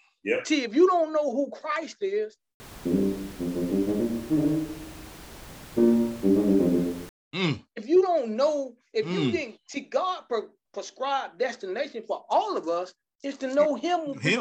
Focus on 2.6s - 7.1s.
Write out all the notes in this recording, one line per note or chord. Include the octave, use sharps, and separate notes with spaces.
F2
G2
F2
F2
G2
G#2
A#2
D#3
D3
D#3
A#2
G2
G#2
G2
F2
F2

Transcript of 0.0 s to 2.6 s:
Yeah. See, if you don't know who Christ is,